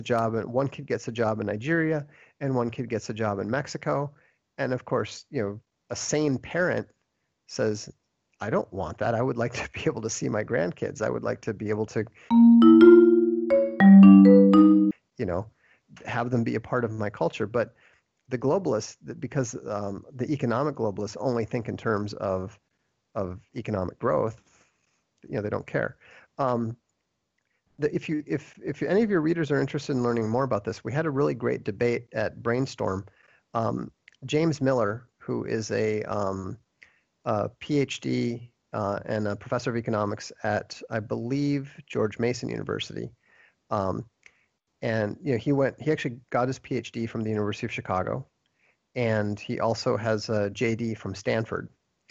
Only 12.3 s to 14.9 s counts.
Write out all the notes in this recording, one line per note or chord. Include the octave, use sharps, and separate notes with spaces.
A#3
E4
F4
C#5
G3
D4
B4
D#4